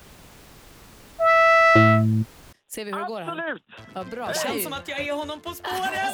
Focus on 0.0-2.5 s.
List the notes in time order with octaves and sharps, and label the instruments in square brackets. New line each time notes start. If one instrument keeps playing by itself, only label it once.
[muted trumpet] E5
[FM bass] A2